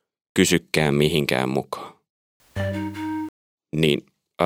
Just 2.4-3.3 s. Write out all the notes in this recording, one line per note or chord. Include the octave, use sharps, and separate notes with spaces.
G2 G3 D5
D#4
D#4